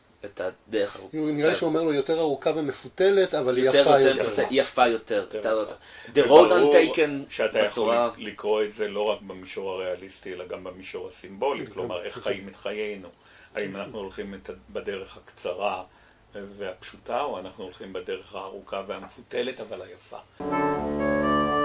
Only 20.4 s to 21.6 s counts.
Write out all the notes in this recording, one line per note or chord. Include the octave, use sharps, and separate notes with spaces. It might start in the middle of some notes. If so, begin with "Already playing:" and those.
Already playing: F#2 D3
A4
D2 D3
C#5
D5
D3 D5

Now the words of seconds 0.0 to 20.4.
את הדרך הארוכה. נראה לי שהוא אומר לו יותר ארוכה ומפותלת, אבל יפה יותר. יפה יותר. The road untaken שאתה יכול לקרוא את זה לא רק במישור הריאליסטי, אלא גם במישור הסימבולי, כלומר, איך חיים את חיינו. האם אנחנו הולכים בדרך הקצרה והפשוטה, או אנחנו הולכים בדרך הארוכה והמפותלת, אבל היפה.